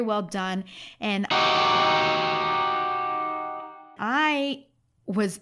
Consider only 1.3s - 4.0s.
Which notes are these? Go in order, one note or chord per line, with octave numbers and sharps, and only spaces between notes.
D#4 F#4 G4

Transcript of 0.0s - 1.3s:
well done. And